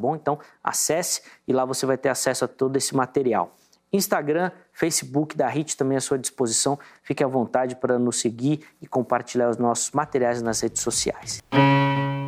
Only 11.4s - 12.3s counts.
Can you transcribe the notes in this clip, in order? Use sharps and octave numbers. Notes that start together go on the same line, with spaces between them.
C#3